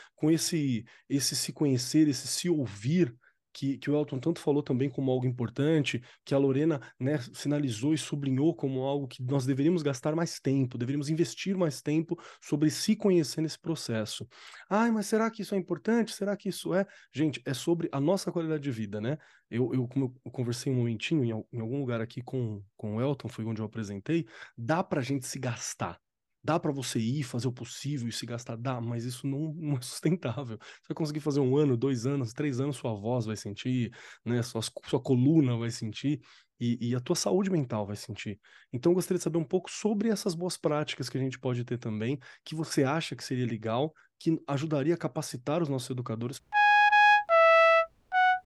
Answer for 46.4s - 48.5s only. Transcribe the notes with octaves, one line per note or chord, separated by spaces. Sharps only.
G#5
G#5
E5
F#5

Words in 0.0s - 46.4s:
Com esse esse se conhecer, esse se ouvir que, que o Elton tanto falou também como algo importante, que a Lorena né, sinalizou e sublinhou como algo que nós deveríamos gastar mais tempo, deveríamos investir mais tempo sobre se conhecer nesse processo. Ai, mas será que isso é importante? Será que isso é? Gente, é sobre a nossa qualidade de vida, né? Eu, eu como eu conversei um momentinho em, em algum lugar aqui com, com o Elton, foi onde eu apresentei, dá pra gente se gastar Dá para você ir, fazer o possível e se gastar? Dá, mas isso não, não, é sustentável. Você vai conseguir fazer um ano, dois anos, três anos, sua voz vai sentir, né? Sua, sua coluna vai sentir e, e a tua saúde mental vai sentir. Então, eu gostaria de saber um pouco sobre essas boas práticas que a gente pode ter também, que você acha que seria legal, que ajudaria a capacitar os nossos educadores